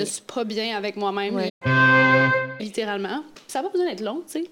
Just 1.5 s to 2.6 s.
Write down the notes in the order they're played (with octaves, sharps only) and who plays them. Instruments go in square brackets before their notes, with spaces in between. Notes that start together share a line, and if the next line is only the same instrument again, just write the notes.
[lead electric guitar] C3 [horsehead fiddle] C5